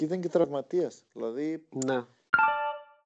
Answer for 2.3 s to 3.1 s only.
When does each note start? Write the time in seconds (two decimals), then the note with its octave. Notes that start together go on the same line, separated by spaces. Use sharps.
2.34 F6
2.39 A5
2.43 D6
2.48 D5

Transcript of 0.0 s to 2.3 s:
και ήταν και τραυματίας. Δηλαδή Ναι.